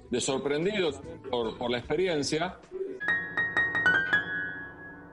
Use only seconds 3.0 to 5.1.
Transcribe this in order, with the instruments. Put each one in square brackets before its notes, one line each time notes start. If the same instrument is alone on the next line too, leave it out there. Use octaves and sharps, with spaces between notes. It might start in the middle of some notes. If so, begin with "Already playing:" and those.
Already playing: [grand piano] G#6
A#6
A#6
A#6
A#6
F#6
G6
G#6